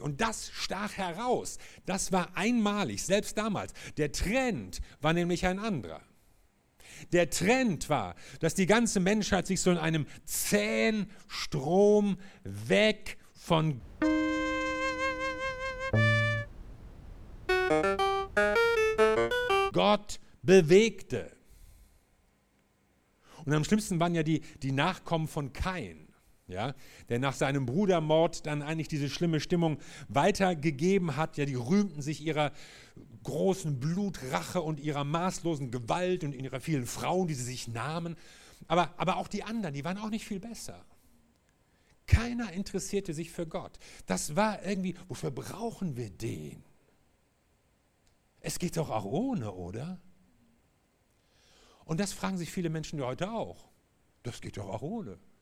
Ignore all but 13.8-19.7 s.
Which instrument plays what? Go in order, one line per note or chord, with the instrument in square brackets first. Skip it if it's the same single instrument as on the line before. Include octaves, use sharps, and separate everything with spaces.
[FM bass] D#4 [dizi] C5
[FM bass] A2 [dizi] D5
[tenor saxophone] F#4
D#3
G3
G4
G#3
A#4
A4
A3
A#2
B4
G4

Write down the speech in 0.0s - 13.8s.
Und das stach heraus, das war einmalig, selbst damals. Der Trend war nämlich ein anderer. Der Trend war, dass die ganze Menschheit sich so in einem zähen Strom weg von